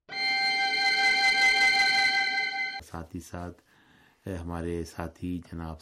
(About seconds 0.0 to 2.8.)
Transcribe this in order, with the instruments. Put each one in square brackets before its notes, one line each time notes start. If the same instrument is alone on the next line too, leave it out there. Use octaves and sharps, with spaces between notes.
[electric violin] G5 C7